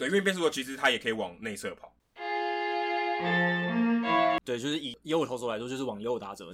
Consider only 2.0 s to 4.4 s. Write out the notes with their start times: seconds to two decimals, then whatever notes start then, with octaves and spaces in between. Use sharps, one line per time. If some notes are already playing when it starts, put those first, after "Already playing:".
2.18 F4 G#4
3.19 F3 A4 A6
3.65 A#3
4.03 E3 E4 C#5 F5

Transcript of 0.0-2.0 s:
对，因为变速球其实它也可以往内侧跑。